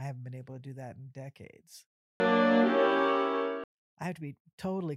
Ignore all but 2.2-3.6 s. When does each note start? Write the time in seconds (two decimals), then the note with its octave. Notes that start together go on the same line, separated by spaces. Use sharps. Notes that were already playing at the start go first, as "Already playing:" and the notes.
Already playing: F#3 A#3 D4
2.67 C#4 E4 G4 A#4 C#5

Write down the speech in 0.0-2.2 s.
haven't been able to do that in decades.